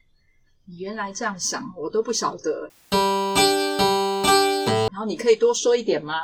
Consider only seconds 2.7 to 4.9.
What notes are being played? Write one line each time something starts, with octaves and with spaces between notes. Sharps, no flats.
G3
D4 G4
G3
D4 G4
A2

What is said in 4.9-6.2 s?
然后你可以多说一点吗？